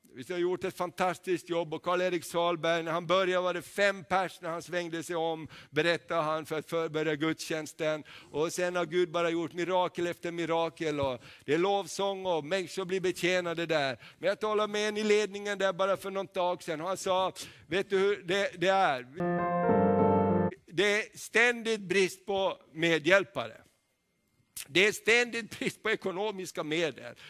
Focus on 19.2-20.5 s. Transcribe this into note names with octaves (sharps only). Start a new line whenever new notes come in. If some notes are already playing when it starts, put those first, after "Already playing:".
Already playing: F3
F3 C5
A#4
G2 A4
G2 A4
F3